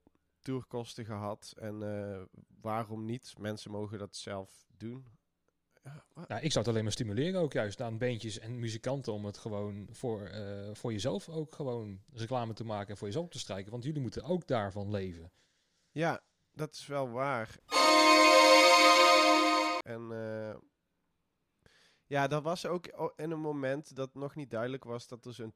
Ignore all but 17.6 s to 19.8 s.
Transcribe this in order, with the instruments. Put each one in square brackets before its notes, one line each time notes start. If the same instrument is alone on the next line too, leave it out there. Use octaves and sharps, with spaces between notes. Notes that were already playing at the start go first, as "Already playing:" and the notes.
[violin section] D#4 F4 C5 C6 D#6 C#7